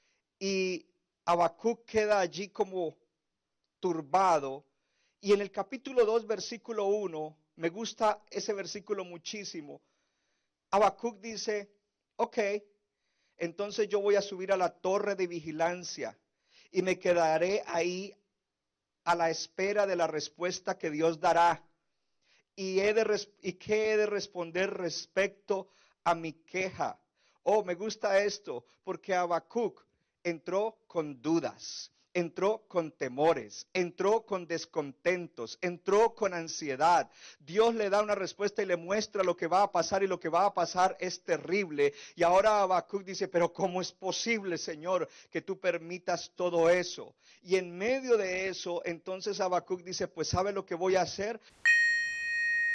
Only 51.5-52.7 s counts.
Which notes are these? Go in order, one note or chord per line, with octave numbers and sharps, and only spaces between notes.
A#6 D#7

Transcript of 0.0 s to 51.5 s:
y Habacuc queda allí como turbado y en el capítulo 2 versículo 1 me gusta ese versículo muchísimo. Habacuc dice, ok, entonces yo voy a subir a la torre de vigilancia y me quedaré ahí a la espera de la respuesta que Dios dará. Y, he de, y qué he de responder respecto a mi queja. Oh, me gusta esto, porque Habacuc entró con dudas entró con temores, entró con descontentos, entró con ansiedad. Dios le da una respuesta y le muestra lo que va a pasar y lo que va a pasar es terrible. Y ahora Habacuc dice, pero ¿cómo es posible, Señor, que tú permitas todo eso? Y en medio de eso, entonces Habacuc dice, pues ¿sabe lo que voy a hacer?